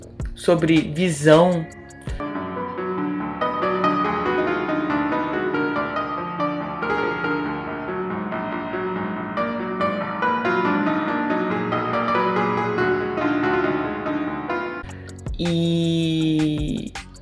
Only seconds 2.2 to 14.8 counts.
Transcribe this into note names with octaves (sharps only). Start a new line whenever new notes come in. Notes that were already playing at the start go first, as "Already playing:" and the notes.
Already playing: F#2 D3 G#3 D5
F#2
B3
F#3
D3
D2
B3 D#5
F#3 D5
D3 D#5
D2 G#4
B3 F#4
D#4
G#3 F4
D3 D#4
D2 D4
B3 D#4
G#3 F#4
D3 A#4
D2 D5
D2 D#5
F3
D3 D5
D2
D2 A#4
G#4
F3 A#4
D3 A#4
D2
A#1
F#3
G#2
A#1
A#1
F#3
G#2
A#1
A#3 D5
F#3
G#2 D5
G#1
A#3 B4
F#3 F4
G#2 D4
G#1 D#4
A#3 D4
F#3 D#4
A#2 G#4
B1 D#5
A#3 D5
D5
F#3 B4
A#2 G#4
B1 G#4
D2 F#4
G#3
D#4
D3 F4
D2 F#4
F4
D2 D#4
G#3
D3 D#4
D2
B3 F4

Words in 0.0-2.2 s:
sobre visão.